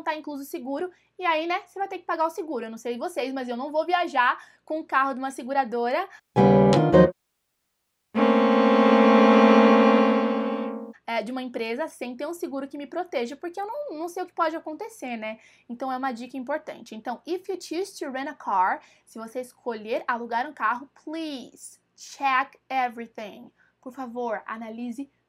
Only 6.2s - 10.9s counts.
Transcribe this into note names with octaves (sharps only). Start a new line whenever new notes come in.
D#2 C#3 G3 B3 G#5
D#3 D4 F4
D#2 F3 F#3 D#4 C5 D#5
A3 A#3 C4 C#4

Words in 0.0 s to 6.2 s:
está incluso o seguro, e aí, né, você vai ter que pagar o seguro. Eu não sei vocês, mas eu não vou viajar com o carro de uma seguradora,